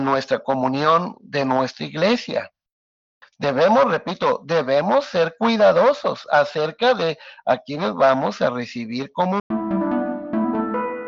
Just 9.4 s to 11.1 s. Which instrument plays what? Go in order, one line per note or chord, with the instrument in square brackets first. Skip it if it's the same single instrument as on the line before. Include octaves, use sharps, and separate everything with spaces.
[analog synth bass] A3 [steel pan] E4
[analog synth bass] G3 [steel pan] E4
[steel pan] D4
[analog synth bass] B3
[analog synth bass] A3 [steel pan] E4
[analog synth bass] B3
[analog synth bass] A3 [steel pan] A4
[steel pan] B4